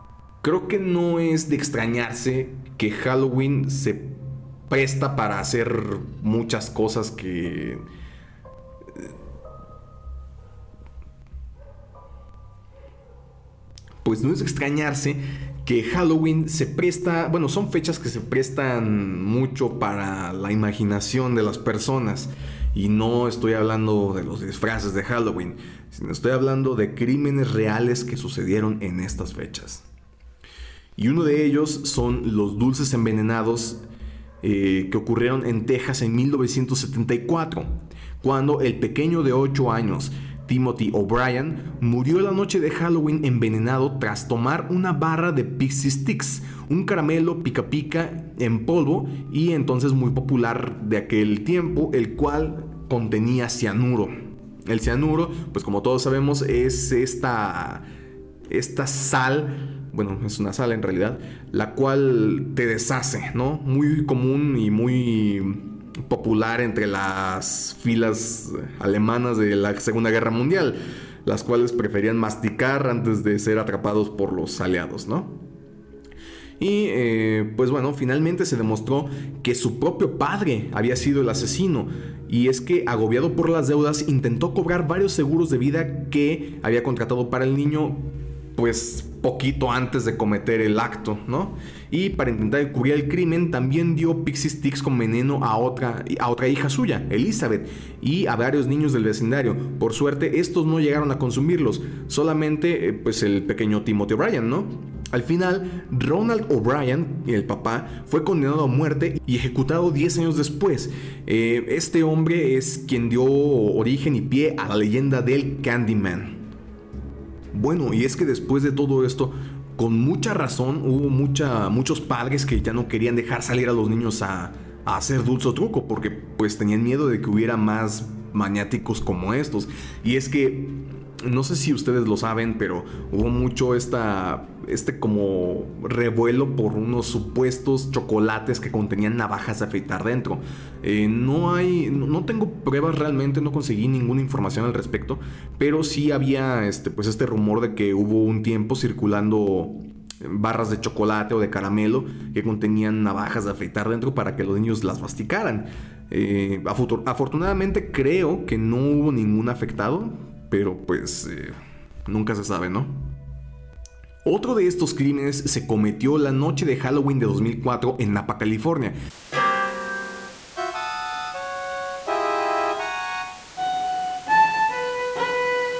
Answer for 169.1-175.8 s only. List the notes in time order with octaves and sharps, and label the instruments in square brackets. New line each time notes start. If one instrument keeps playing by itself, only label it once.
[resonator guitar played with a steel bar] F#3 G3 A#3 C4
[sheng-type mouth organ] F4 F#4 E5 C#6 G6
F#5 A5 D#6 E6
C#5 F#5
E4 F4 G4 G#4 D#5 E5
F#5 G#5 A#5 C#6
[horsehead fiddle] F#5
A5
B4
B4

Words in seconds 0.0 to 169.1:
creo que no es de extrañarse que Halloween se presta para hacer muchas cosas que pues no es extrañarse que Halloween se presta, bueno, son fechas que se prestan mucho para la imaginación de las personas. Y no estoy hablando de los disfraces de Halloween, sino estoy hablando de crímenes reales que sucedieron en estas fechas. Y uno de ellos son los dulces envenenados eh, que ocurrieron en Texas en 1974, cuando el pequeño de 8 años Timothy O'Brien murió la noche de Halloween envenenado tras tomar una barra de Pixie Sticks, un caramelo pica pica en polvo y entonces muy popular de aquel tiempo, el cual contenía cianuro. El cianuro, pues como todos sabemos, es esta, esta sal, bueno, es una sal en realidad, la cual te deshace, ¿no? Muy común y muy popular entre las filas alemanas de la Segunda Guerra Mundial, las cuales preferían masticar antes de ser atrapados por los aliados, ¿no? Y eh, pues bueno, finalmente se demostró que su propio padre había sido el asesino. Y es que, agobiado por las deudas, intentó cobrar varios seguros de vida que había contratado para el niño, pues poquito antes de cometer el acto, ¿no? Y para intentar cubrir el crimen también dio Pixie Sticks con veneno a otra, a otra hija suya, Elizabeth, y a varios niños del vecindario. Por suerte, estos no llegaron a consumirlos, solamente eh, pues el pequeño Timothy O'Brien, ¿no? Al final, Ronald O'Brien, el papá, fue condenado a muerte y ejecutado 10 años después. Eh, este hombre es quien dio origen y pie a la leyenda del Candyman. Bueno, y es que después de todo esto, con mucha razón, hubo mucha, muchos padres que ya no querían dejar salir a los niños a, hacer dulce o truco, porque pues tenían miedo de que hubiera más maniáticos como estos. Y es que no sé si ustedes lo saben, pero hubo mucho esta, este como revuelo por unos supuestos chocolates que contenían navajas de afeitar dentro. Eh, no hay, no, tengo pruebas realmente, no conseguí ninguna información al respecto, pero sí había este, pues este rumor de que hubo un tiempo circulando barras de chocolate o de caramelo que contenían navajas de afeitar dentro para que los niños las masticaran. Eh, afortunadamente creo que no hubo ningún afectado, pero pues... Eh, nunca se sabe, ¿no? Otro de estos crímenes se cometió la noche de Halloween de 2004 en Napa, California,